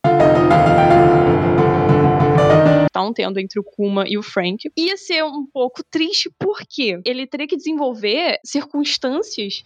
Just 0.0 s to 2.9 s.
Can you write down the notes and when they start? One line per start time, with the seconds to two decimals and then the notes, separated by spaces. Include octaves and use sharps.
0.04 D3 F4 F5
0.19 F1 D#4 D#5
0.35 F3 D#4 D#5
0.51 D#2 F4 F5
0.66 F3 F5
0.78 F3 G5
0.90 F4 F5
0.97 D3
1.12 F1
1.27 G1
1.42 F3
1.58 D3
1.74 G1
1.89 D3
2.04 D3
2.20 D3
2.35 G1 D5
2.50 D#3 D#4 D#5
2.66 D#3 D4 D5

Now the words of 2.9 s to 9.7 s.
estão tendo entre o Kuma e o Frank. Ia ser um pouco triste porque ele teria que desenvolver circunstâncias